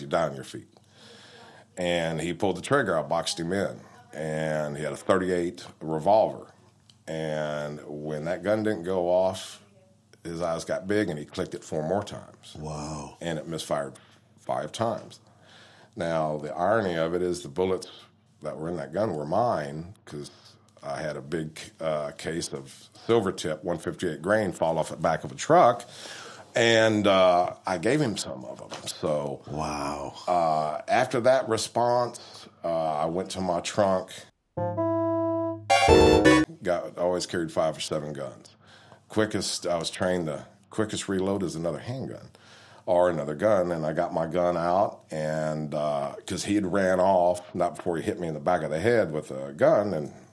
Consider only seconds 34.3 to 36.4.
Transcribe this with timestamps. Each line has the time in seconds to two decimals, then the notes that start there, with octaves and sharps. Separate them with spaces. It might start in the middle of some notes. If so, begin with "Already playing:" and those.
34.57 G#2 F3
34.78 E4
35.70 C#5 F5 G5
35.88 D#2 G#2 F#4 A4 A#4 A5
36.25 C#2 D#4 F#4 B4 C#5 A6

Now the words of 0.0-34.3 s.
You die on your feet. And he pulled the trigger. I boxed him in, and he had a 38 revolver. And when that gun didn't go off, his eyes got big, and he clicked it four more times. Wow! And it misfired five times. Now the irony of it is the bullets that were in that gun were mine because I had a big uh, case of Silvertip 158 grain fall off the back of a truck, and uh, I gave him some of them. So Wow. uh, after that response, uh, I went to my trunk.